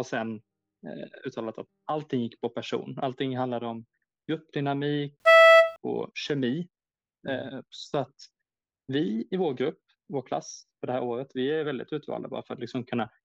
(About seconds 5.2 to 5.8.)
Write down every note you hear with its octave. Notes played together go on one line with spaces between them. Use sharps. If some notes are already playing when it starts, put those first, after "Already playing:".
E5